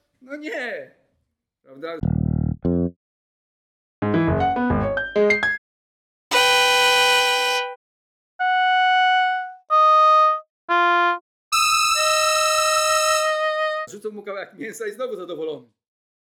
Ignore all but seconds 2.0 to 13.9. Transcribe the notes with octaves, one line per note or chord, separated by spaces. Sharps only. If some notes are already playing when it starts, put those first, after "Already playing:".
D#1
F2
G#2
E3
F#1
F#5
B3
G#1
C#5
G6
G#3
C7
G#6
B4 G5
F#5
D#5
F4
D#6 E6
D#5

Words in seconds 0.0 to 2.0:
No nie. Prawda?